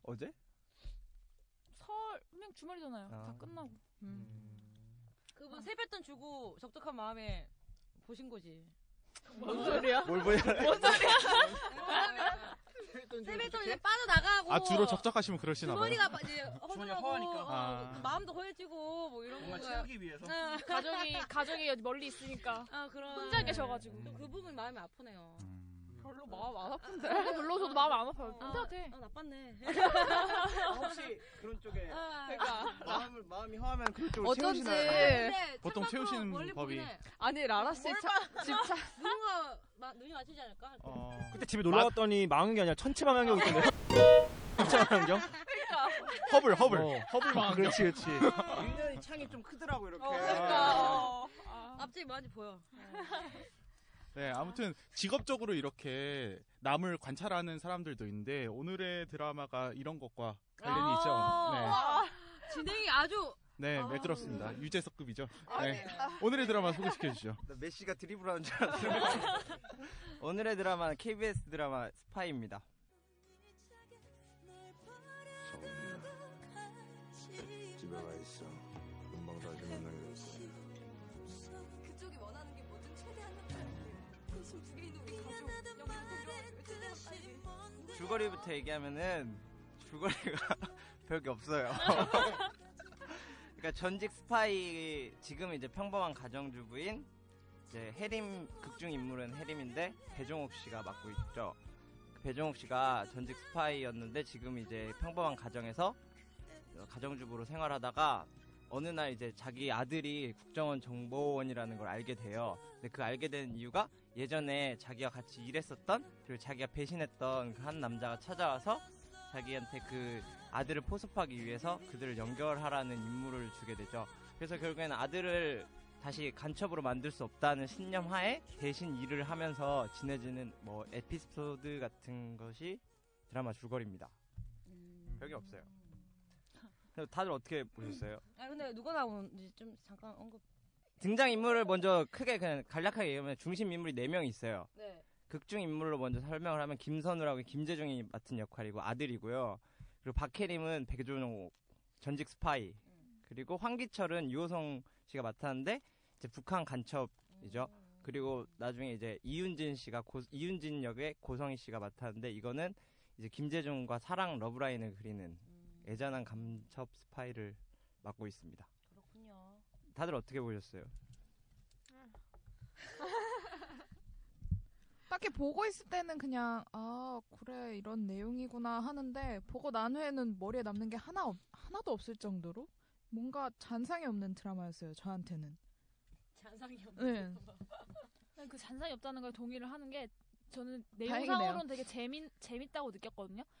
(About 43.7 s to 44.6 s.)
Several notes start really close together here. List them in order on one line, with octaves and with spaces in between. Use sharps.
A#5 C5 B4 D#5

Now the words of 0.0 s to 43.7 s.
어제? 설 그냥 주말이잖아요. 다 아. 끝나고. 그분 세뱃돈 주고 적적한 마음에 보신 거지. 뭔 소리야? 뭘 보냐? 뭔 소리야? 세뱃돈 이제 빠져나가고. 아 주로 적적하시면 그러시나 봐요. 주머니가 빠- 이제 허하니까. 어, 아. 마음도 허해지고 뭐 이런 뭔가 거가- 채우기 위해서? 응. 가족이 가족이 어디 멀리 있으니까 아 그런 혼자 계셔가지고 그, 그 부분 마음이 아프네요. 별로 마음 안 아픈데. 별로 저도 마음 안 아파요. 아, 근데 아, 나빴네. 혹시 그런 쪽에 그러니까. 마음을 마음이 허하면 그런 쪽으로 어쩐지. 채우시나요? 보통 채우시는 법이 아니 라라 씨 차- 집차 누군가 마, 눈이 맞추지 않을까? 어, 그때 집에 놀러 갔더니 망한 게 아니라 천체 망원경 있던데.